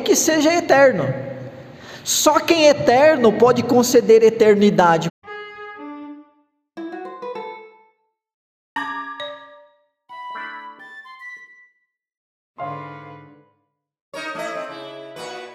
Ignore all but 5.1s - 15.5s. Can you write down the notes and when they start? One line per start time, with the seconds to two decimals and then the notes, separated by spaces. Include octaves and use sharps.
5.25 G#4
5.76 D4
6.77 E4
6.92 F#4
7.05 C5
7.22 B4
7.35 A4
8.76 C#4 A#5 D6 G#6
9.20 D5
10.09 E5 F#5 B5
10.35 A3 D4 E4
10.79 G5 A6
11.04 C6
11.20 B6
12.58 G#2 D3 B4 C#5 F5 C6
14.14 D#4 A#4 C#5
14.35 A3 E4 D#5
14.55 C4
14.69 C#3 E4
15.16 A#2 F#4 B4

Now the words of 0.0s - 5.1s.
que seja eterno. Só quem é eterno pode conceder eternidade